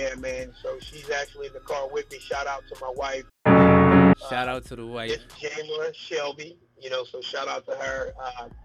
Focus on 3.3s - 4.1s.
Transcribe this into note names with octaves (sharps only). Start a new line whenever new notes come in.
F1 F2 C#3 F#3
C#3 F#3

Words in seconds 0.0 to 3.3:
yeah, man. So she's actually in the car with me. Shout out to my wife.